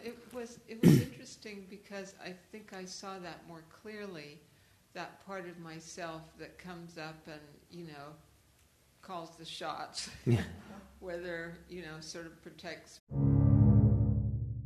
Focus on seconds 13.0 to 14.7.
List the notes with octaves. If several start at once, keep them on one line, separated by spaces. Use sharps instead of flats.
G#1 C#2 A#2